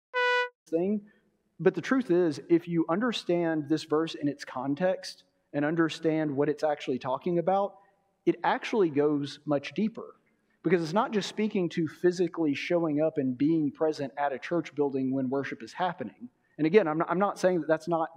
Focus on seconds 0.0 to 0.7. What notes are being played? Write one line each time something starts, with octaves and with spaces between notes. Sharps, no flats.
B4